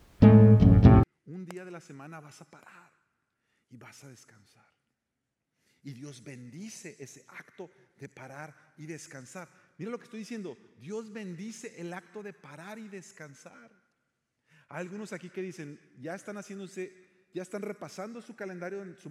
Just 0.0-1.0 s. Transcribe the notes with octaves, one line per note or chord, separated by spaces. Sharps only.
A2 G#3 A3
D#1 A1 F#2
B1 F2 A2 C3